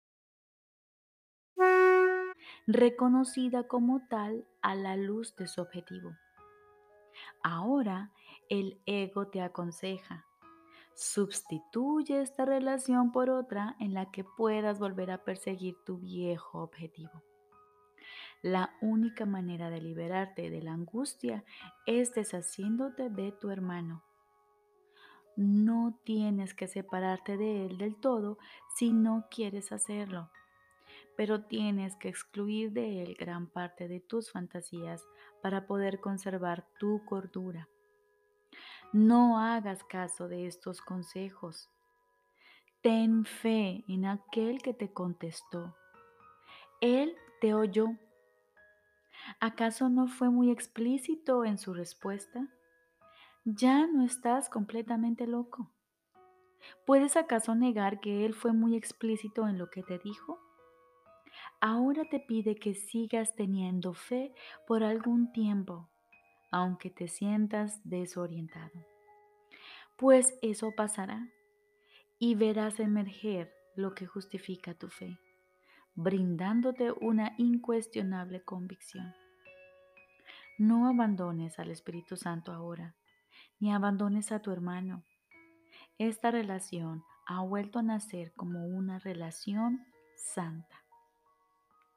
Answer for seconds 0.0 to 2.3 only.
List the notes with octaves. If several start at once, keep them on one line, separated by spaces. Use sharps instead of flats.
F#4